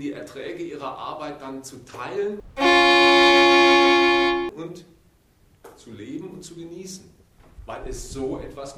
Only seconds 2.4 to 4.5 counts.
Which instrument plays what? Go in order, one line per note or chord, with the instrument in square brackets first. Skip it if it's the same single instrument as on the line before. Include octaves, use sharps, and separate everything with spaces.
[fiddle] C#4 F4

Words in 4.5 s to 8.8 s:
und zu leben und zu genießen, weil es so etwas